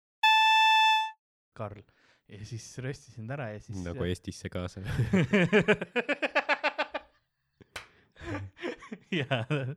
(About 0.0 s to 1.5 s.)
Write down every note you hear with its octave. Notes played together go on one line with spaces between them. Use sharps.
A5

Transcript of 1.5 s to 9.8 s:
Karl. ja siis röstisin ta ära ja siis nagu Eestisse kaasa. jaa,